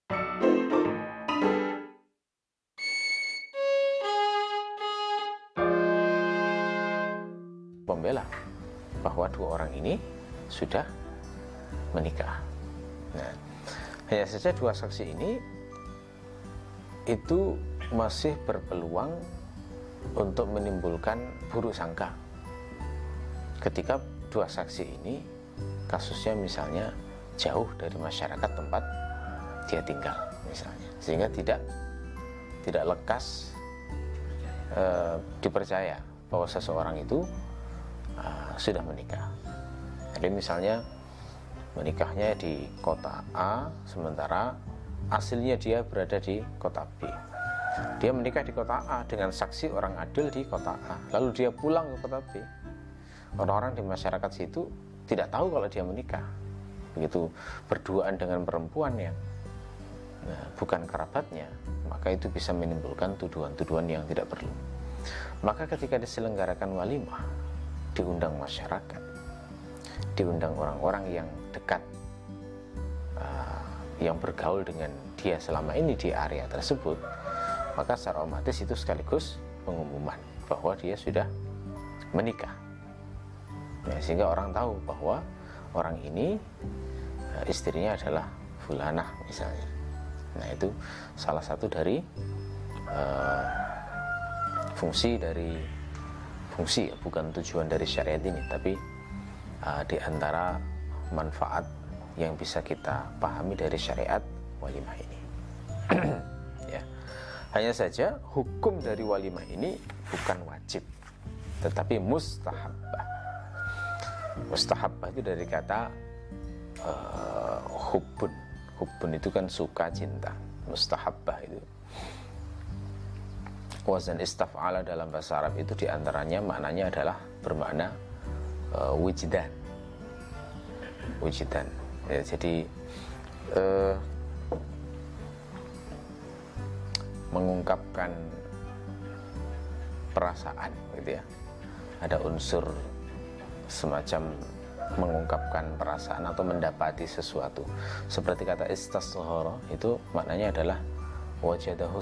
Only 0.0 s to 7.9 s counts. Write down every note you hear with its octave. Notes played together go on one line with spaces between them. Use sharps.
B1 D5 E6 C#7
F3 A3 B3 C4 D#4 C5
D#4 F4 A4 A#4 C5 D6
A1
D4 B5 D#6 D#7 F7
G3 B3 D4 G#4 A4
C#7
C#5
G#4
G#4
F3 G#3 C5 D5 F5 D6